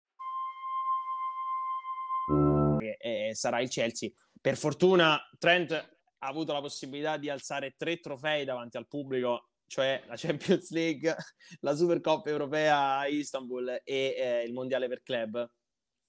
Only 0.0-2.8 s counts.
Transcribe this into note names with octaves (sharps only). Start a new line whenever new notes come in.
C6
D2 E6